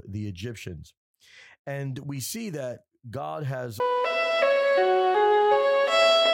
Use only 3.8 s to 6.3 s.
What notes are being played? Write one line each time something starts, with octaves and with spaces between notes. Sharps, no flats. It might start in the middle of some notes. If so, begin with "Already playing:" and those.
Already playing: B4
E5
C#5
F#4
G#4
C#5
E5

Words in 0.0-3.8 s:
the Egyptians. And we see that God has